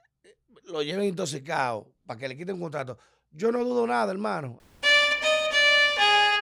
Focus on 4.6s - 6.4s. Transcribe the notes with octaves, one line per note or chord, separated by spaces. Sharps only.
D5
D#5
D5
G#4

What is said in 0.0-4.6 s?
lo lleven intoxicado, para que le quiten un contrato, yo no dudo nada, hermano.